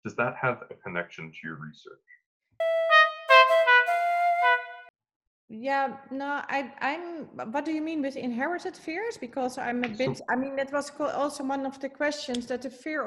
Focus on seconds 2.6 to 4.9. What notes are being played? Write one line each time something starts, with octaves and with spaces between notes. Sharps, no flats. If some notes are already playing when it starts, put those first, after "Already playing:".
Already playing: E5
D#5
C5 E5
E5
B4
F5
B4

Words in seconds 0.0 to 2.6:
Does that have a connection to your research?